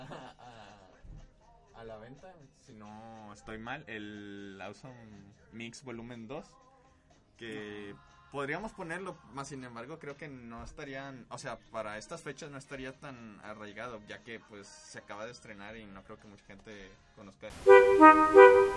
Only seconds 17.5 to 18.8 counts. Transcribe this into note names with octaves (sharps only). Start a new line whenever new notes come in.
G4 B4
D#4
G4 B4